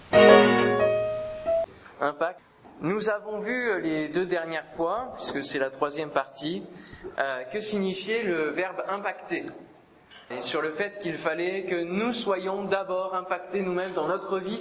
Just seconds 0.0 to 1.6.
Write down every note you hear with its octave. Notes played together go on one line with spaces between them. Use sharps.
A#2 G#3 B3 F#4 A#4 D#5
C#5
D#5
E5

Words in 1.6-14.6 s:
impacte. Nous avons vu les deux dernières fois, puisque c'est la troisième partie, que signifiait le verbe impacter. Et sur le fait qu'il fallait que nous soyons d'abord impactés nous-mêmes dans notre vie,